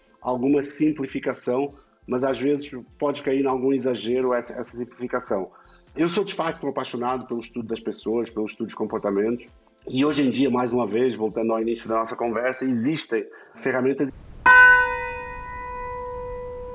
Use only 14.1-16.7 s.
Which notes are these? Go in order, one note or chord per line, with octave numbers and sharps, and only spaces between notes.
B4 A#5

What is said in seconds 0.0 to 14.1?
alguma simplificação, mas às vezes pode cair em algum exagero essa, essa simplificação. Eu sou de fato apaixonado pelo estudo das pessoas, pelo estudo de comportamentos, e hoje em dia, mais uma vez, voltando ao início da nossa conversa, existem ferramentas